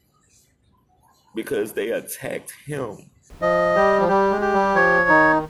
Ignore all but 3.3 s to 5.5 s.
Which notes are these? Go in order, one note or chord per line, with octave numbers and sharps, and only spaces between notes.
F3 D#5
G3 G4
F3
G3 G4
G#3
G4
G3
F3 C#5
D#3 D#4